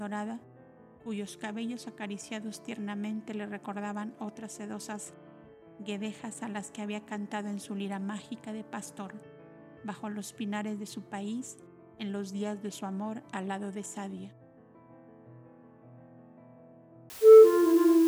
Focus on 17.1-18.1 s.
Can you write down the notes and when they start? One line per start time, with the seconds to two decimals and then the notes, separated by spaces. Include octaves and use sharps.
17.22 A4
17.42 F4
17.64 E4
17.75 F4
17.86 E4